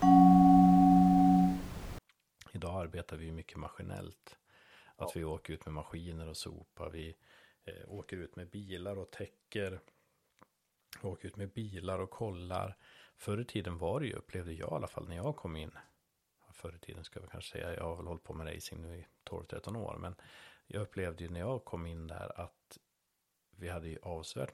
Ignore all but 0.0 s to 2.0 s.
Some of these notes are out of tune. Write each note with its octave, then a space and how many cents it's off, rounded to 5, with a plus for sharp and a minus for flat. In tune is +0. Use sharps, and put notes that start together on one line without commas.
F#3 -35 C#4 +0 F#5 +15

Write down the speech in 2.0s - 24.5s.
idag arbetar vi mycket maskinellt. Att ja. vi åker ut med maskiner och sopar. Vi eh, åker ut med bilar och täcker. Åker ut med bilar och kollar. Förr i tiden var det ju, upplevde jag i alla fall när jag kom in. Förr i tiden ska vi kanske säga, jag har väl hållit på med racing nu i 12-13 år. Men jag upplevde ju när jag kom in där att vi hade ju avsevärt